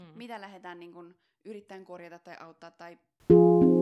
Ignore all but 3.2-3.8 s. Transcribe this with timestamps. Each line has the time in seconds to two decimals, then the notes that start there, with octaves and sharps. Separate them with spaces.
3.30 F3 F4 G#4
3.62 C4 D#4